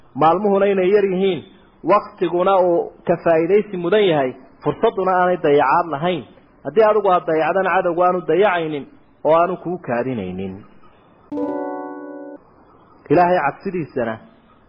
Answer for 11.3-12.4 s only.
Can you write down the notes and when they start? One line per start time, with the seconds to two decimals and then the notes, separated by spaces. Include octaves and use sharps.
11.32 D4
11.37 B4
11.43 C#4
11.48 F#4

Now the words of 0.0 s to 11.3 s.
Maalmuhuna inay yar yihiin waktiguna uu ka faa'iidaysi mudan yahay fursadduna aanay dayacaad lahayn. Haddii adigu aad dayacdana cadowgu aanu dayacaynin oo aanu kuu kaadinaynin.